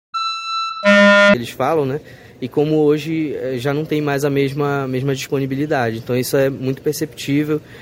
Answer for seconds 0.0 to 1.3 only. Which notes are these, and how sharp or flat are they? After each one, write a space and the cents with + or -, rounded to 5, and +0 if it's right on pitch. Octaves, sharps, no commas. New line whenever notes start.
E6 +15
G#3 -45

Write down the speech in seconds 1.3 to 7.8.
eles falam, né? E como hoje é, já não tem mais a mesma, mesma disponibilidade. Então isso é muito perceptível